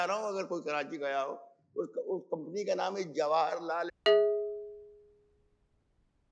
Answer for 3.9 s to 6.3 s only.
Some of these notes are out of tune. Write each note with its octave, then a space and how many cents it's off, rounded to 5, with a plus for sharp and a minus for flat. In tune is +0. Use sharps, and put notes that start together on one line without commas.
G#4 +0 E5 -25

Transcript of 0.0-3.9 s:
रहा हूँ, अगर कोई कराची गया हो, उस उस कंपनी का नाम है जवाहरलाल